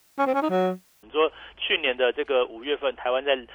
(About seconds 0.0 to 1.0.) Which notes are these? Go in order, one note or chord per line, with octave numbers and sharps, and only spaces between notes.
C#4
C4
C#4
D#4
F#3